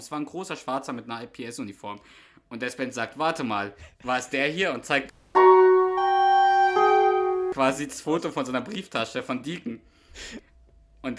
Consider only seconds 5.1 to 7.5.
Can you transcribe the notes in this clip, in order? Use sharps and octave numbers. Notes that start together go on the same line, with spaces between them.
F#4 A#5 C#6
G5
G#4